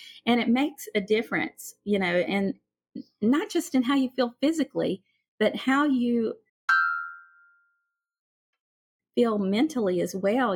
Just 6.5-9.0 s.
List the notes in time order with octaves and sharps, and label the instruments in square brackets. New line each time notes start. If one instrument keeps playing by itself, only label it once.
[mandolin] E6 F6 G6